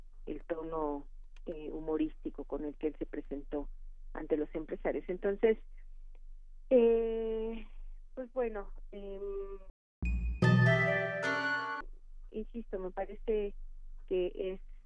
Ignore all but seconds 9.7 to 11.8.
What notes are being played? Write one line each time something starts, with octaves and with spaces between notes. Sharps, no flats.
A#1 D#7
B2 E3 F#3 D#5 A5
G4 E5
D5
C#4 D4 A#4 E6 F#6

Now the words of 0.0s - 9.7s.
el tono eh, humorístico con el que él se presentó ante los empresarios. Entonces, eh, pues bueno, eh,